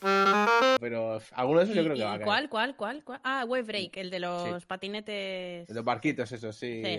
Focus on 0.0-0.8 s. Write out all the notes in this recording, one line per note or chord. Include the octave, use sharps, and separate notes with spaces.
G3
G3
G#3
A#3
C4